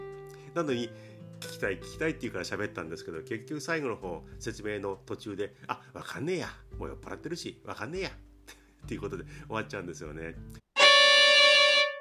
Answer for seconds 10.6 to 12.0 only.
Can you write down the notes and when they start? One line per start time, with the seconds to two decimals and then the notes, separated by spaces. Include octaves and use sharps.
10.77 C#5 D5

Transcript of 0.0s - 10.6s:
なのに聞きたい聞きたいって言うから喋ったんですけど結局最後の方説明の途中で「あわかんねえやもう酔っ払ってるしわかんねえや」っていうことで終わっちゃうんですよね。